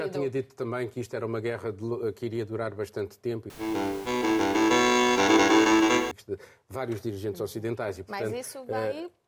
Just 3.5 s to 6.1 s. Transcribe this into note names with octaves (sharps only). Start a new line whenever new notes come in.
A2
G2
B2
A2
G2
A2
B2
G2
A2
G2
A2
A2
A2
B2